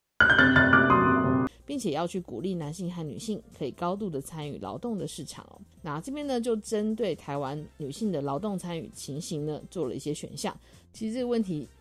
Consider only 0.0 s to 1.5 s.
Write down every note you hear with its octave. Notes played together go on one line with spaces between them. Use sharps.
F#6
G6
C3 F#6 A6
C3 F#6 A6
A#3 D6 F#6
F#3 C6 D#6
C3
C3